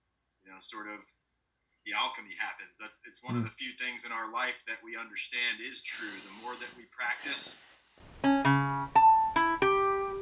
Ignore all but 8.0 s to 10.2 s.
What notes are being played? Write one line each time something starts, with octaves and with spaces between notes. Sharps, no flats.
C#4
C#3
A5
E4
G4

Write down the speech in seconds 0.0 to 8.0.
you know, sort of the alchemy happens. That's it's one of hmm. the few things in our life that we understand is true. The more that we practice,